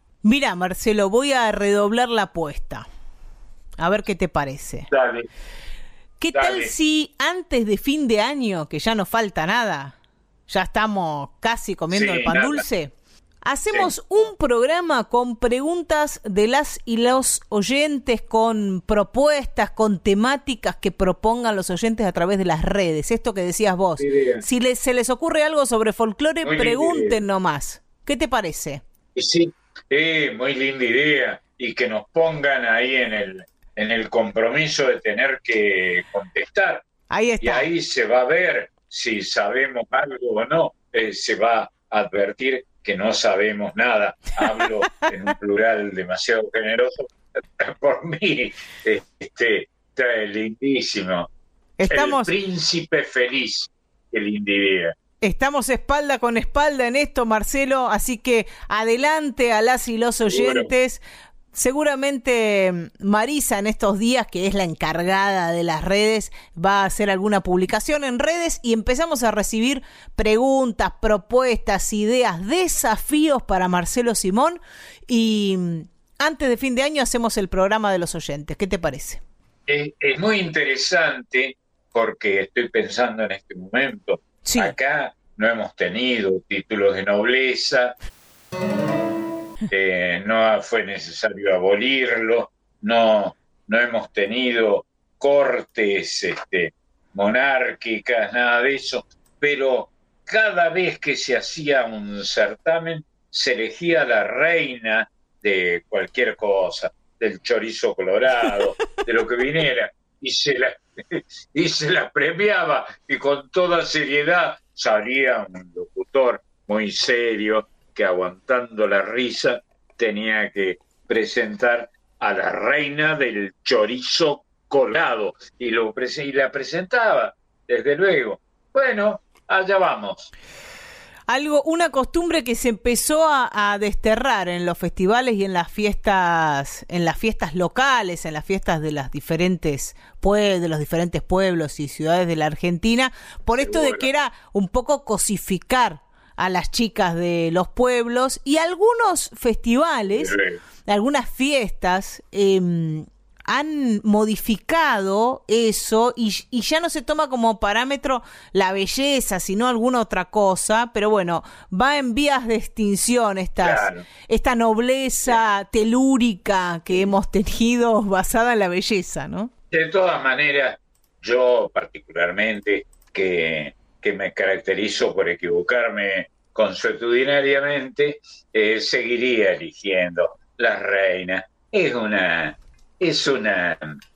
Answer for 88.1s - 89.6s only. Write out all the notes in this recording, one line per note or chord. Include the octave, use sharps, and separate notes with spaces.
F#3
G#3
D4
D#3
E4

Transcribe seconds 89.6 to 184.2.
eh, no fue necesario abolirlo, no, no hemos tenido cortes este, monárquicas, nada de eso, pero cada vez que se hacía un certamen se elegía la reina de cualquier cosa, del chorizo colorado, de lo que viniera, y se la, y se la premiaba, y con toda seriedad salía un locutor muy serio que aguantando la risa tenía que presentar a la reina del chorizo colado y, lo y la presentaba, desde luego. Bueno, allá vamos. Algo, una costumbre que se empezó a, a desterrar en los festivales y en las fiestas, en las fiestas locales, en las fiestas de las diferentes pueblos, de los diferentes pueblos y ciudades de la Argentina, por esto de que era un poco cosificar a las chicas de los pueblos y algunos festivales, algunas fiestas em, han modificado eso y, y ya no se toma como parámetro la belleza, sino alguna otra cosa, pero bueno, va en vías de extinción estas, Claro. esta nobleza telúrica que hemos tenido basada en la belleza, ¿no? De todas maneras, yo particularmente, que, que me caracterizo por equivocarme consuetudinariamente, eh, seguiría eligiendo la reina. Es una, es una,